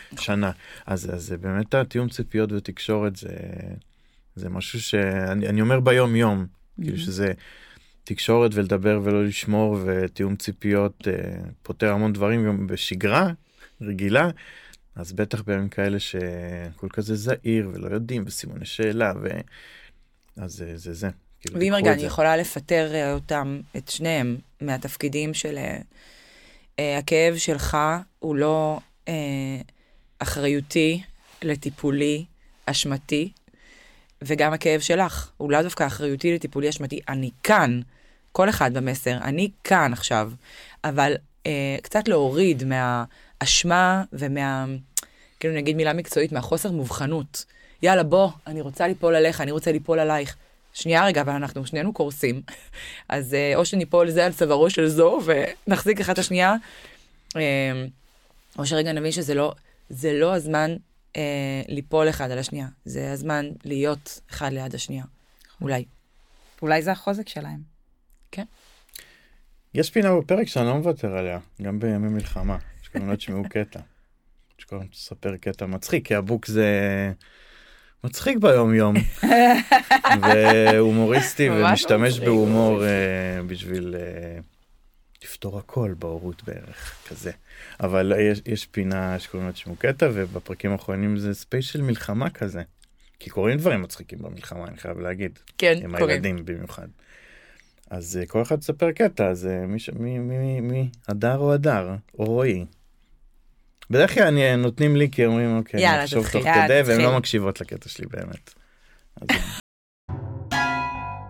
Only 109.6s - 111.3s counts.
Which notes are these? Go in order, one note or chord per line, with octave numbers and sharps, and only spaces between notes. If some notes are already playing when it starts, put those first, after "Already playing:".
F#2 A2 C3
D2 C3 C4 F5 G#5 B5
G1